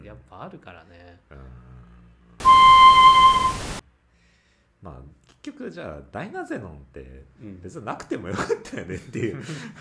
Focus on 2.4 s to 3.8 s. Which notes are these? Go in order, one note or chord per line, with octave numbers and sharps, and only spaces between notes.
C6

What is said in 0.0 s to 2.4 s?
やっぱあるからね。うん。